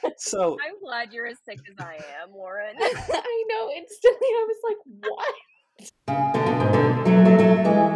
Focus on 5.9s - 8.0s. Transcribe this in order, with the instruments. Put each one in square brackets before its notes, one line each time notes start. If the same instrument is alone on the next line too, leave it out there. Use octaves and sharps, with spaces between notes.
[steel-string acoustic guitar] C#3
B2 D3
B2
G#2
B2 D3
F#3 A3
F#3 A3
F#3 A3
E3 G#3